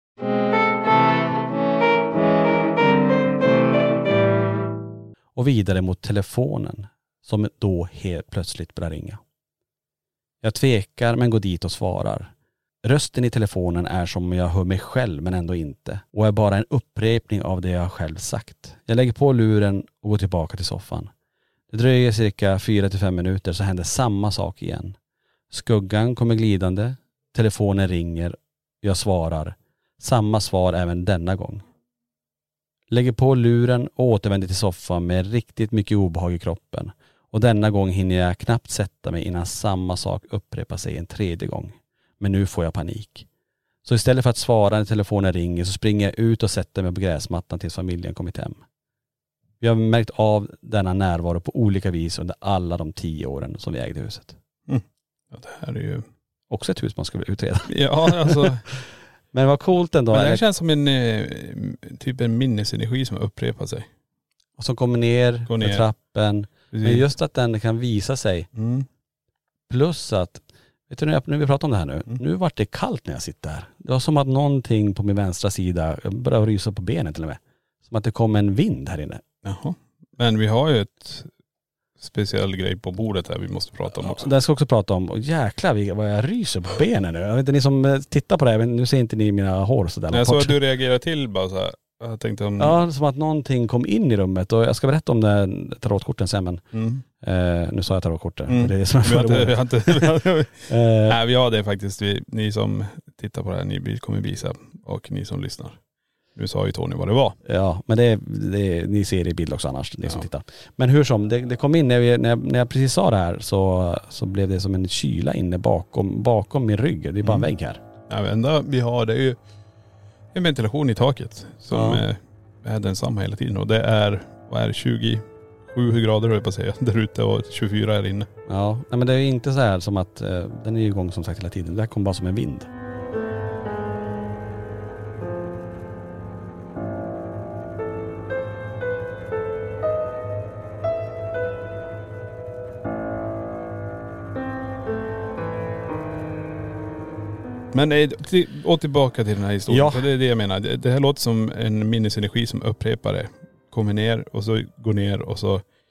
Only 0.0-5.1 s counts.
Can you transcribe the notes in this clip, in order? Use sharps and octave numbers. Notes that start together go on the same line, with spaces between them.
B2 G#3 C4
A4
C3 E3 A3 A4
E3 A3 C#4
A#4
E3 G#3 C#4
A#4
D3 G3 C4 A#4
C5
C3 E3 A3 C5
D5
A2 E3 G3 D5